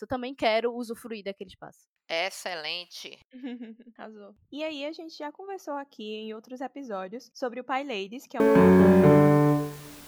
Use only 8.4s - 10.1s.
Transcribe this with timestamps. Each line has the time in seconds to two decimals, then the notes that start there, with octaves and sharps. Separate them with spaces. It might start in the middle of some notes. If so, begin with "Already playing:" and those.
Already playing: A3 C#4
8.55 F#2
8.79 G3
9.03 D3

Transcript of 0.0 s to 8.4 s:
Eu também quero usufruir daquele espaço. Excelente. Arrasou. E aí, a gente já conversou aqui em outros episódios sobre o PyLadies, que é